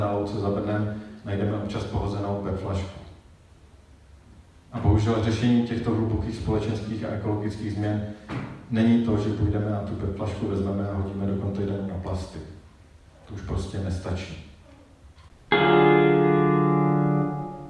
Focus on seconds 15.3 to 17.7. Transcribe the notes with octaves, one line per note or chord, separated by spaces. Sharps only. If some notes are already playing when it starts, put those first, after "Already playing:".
D3 F#3 F4 G#4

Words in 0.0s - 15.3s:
na louce za Brnem najdeme občas pohozenou petflašku. A bohužel řešení těchto hlubokých společenských a ekologických změn není to, že půjdeme na tu petflašku, vezmeme a hodíme do kontejneru na plasty. To už prostě nestačí.